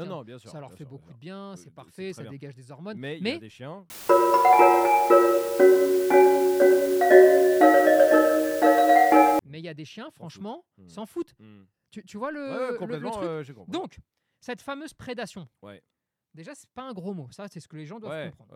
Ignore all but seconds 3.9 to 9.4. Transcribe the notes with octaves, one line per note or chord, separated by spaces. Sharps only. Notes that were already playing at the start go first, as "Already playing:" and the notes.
F4 A#4 C#5 B5
B5
F#5
G#5
F4 A#4 C#5 A#5
G#5
F4 A#4 C#5
C#4 F#4 C#5
C#4 F#4 C#5 G#5
C#4 F#4 C#5
F5
C#4 F#4 C#5 D#5
D#4 A#4 C#5 F5
C#5
D#5
C#5
D#4 A#4 C#5 D#5
D#4 A#4 C#5 F5
F5
F5
F#5
D#4 A#4 C#5 G#5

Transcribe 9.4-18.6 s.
mais il y a des chiens, franchement, s'en foutent. Mm. Tu, tu vois le, Ouais, ouais, le- le complètement, truc euh. Donc, cette fameuse prédation. Ouais. Déjà, c'est pas un gros mot. Ça, c'est ce que les gens doivent ouais, comprendre.